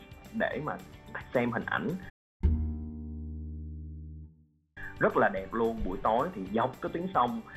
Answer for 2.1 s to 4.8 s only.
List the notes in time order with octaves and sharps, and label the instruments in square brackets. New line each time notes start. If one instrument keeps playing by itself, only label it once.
[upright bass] D#2 D4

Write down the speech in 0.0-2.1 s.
để mà xem hình ảnh